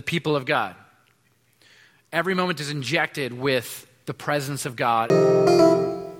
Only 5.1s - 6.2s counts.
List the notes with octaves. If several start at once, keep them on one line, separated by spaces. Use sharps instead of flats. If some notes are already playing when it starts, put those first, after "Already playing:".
Already playing: F2 C3 D#3 D#4
F4
E4